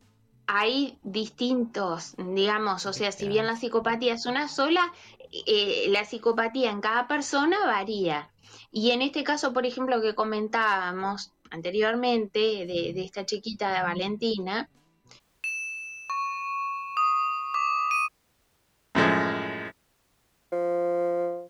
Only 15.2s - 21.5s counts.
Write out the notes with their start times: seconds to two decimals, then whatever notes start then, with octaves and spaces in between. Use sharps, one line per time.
15.44 E7
16.10 C#6
16.97 D#6
17.54 D6
17.91 D#7
18.95 F#2 A2 F3 G#3
20.52 F3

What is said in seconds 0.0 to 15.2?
hay distintos, digamos, o sea, si bien la psicopatía es una sola, eh, la psicopatía en cada persona varía. Y en este caso, por ejemplo, que comentábamos anteriormente de, de esta chiquita de Valentina,